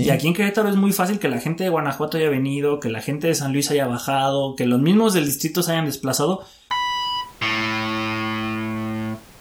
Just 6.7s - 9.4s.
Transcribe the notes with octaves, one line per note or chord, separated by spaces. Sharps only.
B5
A2